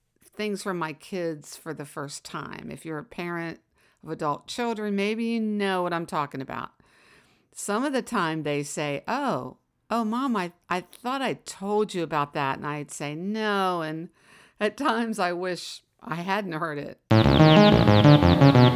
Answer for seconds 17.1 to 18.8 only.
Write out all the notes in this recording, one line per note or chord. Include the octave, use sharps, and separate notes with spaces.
A2
C#2
D#3
G#3
A#1
G#2
D3
F2
C#3
B2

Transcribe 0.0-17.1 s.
things from my kids for the first time. If you're a parent of adult children, maybe you know what I'm talking about. Some of the time they say, Oh, oh, mom, I, I thought I told you about that. And I'd say, No. And at times I wish I hadn't heard it.